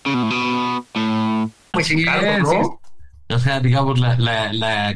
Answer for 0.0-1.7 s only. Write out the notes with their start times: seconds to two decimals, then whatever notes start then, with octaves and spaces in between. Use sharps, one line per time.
0.06 C#3
0.14 B2
0.23 A2
0.30 B2
0.96 A2